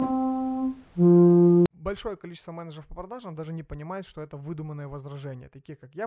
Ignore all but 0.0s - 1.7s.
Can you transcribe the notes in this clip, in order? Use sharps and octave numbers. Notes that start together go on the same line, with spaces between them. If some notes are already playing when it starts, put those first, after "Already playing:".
Already playing: C4
F3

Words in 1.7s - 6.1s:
большое количество менеджеров по продажам даже не понимает, что это выдуманные возражения, такие как я